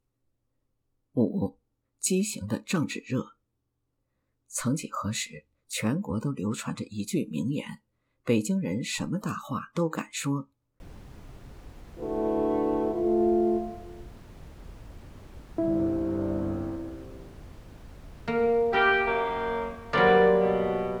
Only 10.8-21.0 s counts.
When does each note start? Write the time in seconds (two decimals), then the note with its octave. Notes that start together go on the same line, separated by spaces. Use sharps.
11.98 D3 A3 D4 E4 F#4 B4
12.92 A3 F4
15.58 G1 C2 C3 E4
18.28 A#3
18.73 G4 A#4 E5
19.08 F#2 A#3
19.93 F#3 G3 A#3 B4 C5 D5
20.40 B2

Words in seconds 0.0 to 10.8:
五，畸形的政治热。曾几何时。全国都流传着一句名言：“北京人什么大话都敢说。”